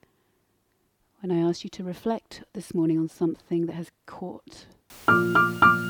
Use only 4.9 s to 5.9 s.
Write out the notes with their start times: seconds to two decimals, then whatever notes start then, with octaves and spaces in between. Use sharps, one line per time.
5.08 A#2 F3 D6 F6
5.35 D6 F6
5.62 A#2 D6 F6
5.65 F3